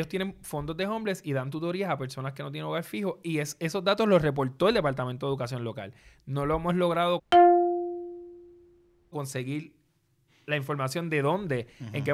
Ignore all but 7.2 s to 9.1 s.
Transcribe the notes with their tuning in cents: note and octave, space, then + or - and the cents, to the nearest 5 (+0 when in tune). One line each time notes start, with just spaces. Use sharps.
F4 +0 F5 +10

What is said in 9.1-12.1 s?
conseguir la información de dónde, en qué